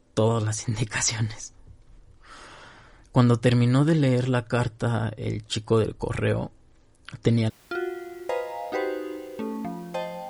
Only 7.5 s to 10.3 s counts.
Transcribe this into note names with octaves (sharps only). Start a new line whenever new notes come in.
F4 F#4
B4 C5 D#5 F5 G#5 A#5
D#4 F#4 G4 B4 C5
A3 C#4
F3
C5 D#5 G5 A5